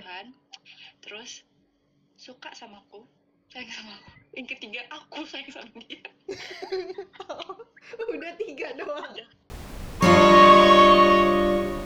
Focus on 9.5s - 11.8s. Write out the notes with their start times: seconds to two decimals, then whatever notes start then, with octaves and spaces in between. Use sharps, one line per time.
10.02 G3 D4 F4 C#5 D#5 C#6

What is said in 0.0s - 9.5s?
Tuhan. Terus suka sama aku sayang sama aku. Yang ketiga aku sayang sama dia. Udah tiga doang.